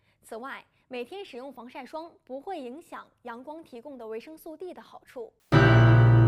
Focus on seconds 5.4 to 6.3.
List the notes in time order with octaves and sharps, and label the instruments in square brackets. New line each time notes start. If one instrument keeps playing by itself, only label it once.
[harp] A#1 C#3 E4 G4 F#6